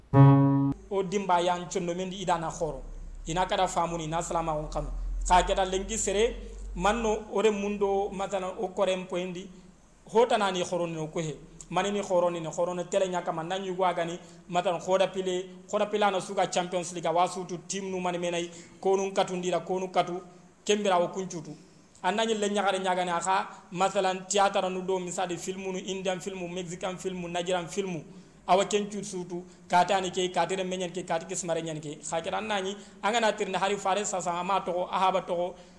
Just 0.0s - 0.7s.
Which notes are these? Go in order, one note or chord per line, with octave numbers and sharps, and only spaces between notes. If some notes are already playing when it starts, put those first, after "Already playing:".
C#3